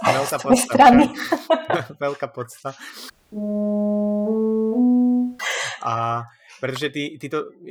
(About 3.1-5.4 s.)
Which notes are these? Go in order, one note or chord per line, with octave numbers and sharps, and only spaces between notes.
G#3
A3
B3